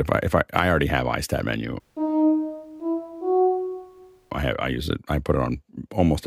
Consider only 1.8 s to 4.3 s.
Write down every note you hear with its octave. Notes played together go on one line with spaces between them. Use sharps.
D#4
E4
F#4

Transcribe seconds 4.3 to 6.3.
I have I use it. I put it on almost